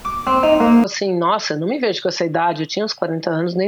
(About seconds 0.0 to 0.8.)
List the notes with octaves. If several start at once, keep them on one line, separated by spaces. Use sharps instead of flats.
D6
C4
D#4
A#3